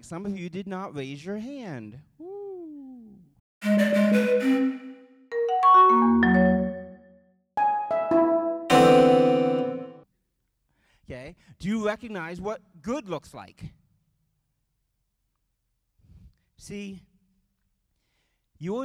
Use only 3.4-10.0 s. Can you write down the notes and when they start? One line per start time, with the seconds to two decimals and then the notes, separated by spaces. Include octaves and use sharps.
3.63 G#3
3.79 D5
3.94 G#3
4.13 B4
4.41 C4
5.32 A#4
5.49 F#5
5.63 C#6
5.74 F#4
5.89 A#3
6.02 E2
6.23 F#3
6.34 C#5
7.57 G#5
7.91 E5
8.11 E4
8.70 D3 E3 B3 C4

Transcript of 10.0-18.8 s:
Okay? Do you recognize what good looks like? See, your